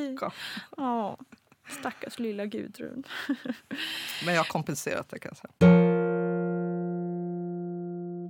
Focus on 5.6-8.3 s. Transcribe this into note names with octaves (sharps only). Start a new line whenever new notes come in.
F3 A#4 C#5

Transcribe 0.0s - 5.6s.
vecka. Ja, stackars lilla Gudrun. Men jag har kompenserat det kan jag säga.